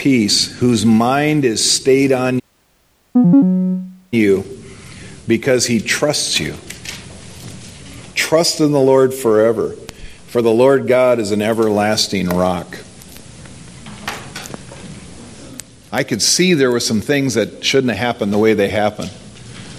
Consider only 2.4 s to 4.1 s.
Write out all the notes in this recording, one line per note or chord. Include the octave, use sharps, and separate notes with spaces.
B3
F3
C#4
F#3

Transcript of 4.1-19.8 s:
you, because he trusts you. Trust in the Lord forever, for the Lord God is an everlasting rock. I could see there were some things that shouldn't have happened the way they happened.